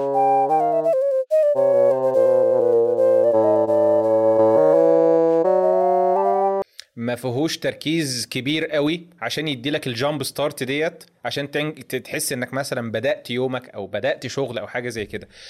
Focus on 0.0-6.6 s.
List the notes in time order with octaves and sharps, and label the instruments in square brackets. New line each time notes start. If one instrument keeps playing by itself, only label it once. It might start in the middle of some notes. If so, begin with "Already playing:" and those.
Already playing: [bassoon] C#3
[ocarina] G5
[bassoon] D#3 [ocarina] G5
[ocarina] F5
E5
E5
C5
C#5
C5
D#5
D5
[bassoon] C3 [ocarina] C#5
[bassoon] B2
[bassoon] C3 [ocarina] C5
[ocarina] C5
[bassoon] A#2 [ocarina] C5
[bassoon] B2
A#2
B2
[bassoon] A#2 [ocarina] B4
[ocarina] A#4
B4
C5
D5
[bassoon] A2 [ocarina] C#5
[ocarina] D#5
D5
[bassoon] A2 [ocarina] D5
[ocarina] C#5
[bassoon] A2
D#3
E3
[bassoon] F#3 [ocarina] D5
[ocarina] D#5
E5
F5
[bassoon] G3 [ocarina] A5
[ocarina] F5
F#5
G5